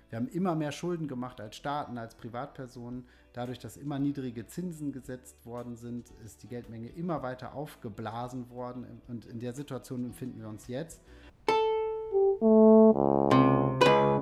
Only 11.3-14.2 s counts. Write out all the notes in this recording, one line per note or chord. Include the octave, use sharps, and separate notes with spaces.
A4
G4
A3
C#2
C3
C#2 B4